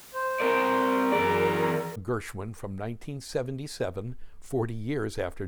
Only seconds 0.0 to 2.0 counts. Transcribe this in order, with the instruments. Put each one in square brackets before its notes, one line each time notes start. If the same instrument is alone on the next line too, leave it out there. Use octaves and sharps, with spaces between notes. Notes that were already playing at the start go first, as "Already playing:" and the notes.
[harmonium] C5
[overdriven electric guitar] C4 D5 [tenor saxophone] A#4
[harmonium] F#2 A#5 [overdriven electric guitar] E3 D5 [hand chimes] G#4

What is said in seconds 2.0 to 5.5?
Gershwin from 1977, 40 years after